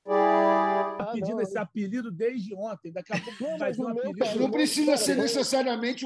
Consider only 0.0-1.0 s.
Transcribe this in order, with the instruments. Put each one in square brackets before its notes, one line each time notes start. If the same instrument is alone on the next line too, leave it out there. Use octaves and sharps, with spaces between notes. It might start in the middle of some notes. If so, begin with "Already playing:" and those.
[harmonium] G3 E4 G4 G#4 D5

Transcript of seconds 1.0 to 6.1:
ah, pedindo não. esse apelido desde ontem. Daqui a pouco não, faz um apelido. Não precisa ser necessariamente